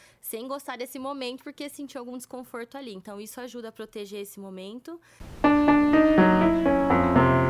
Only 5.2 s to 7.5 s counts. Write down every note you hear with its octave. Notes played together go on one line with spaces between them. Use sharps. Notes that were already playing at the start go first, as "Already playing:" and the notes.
D4
D4
D#4
F#3
E4
C#4
F2
C3